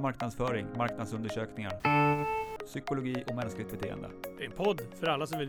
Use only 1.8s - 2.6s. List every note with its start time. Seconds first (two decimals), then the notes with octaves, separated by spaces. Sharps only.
1.85 D3 A4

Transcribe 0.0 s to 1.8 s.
marknadsföring, marknadsundersökningar,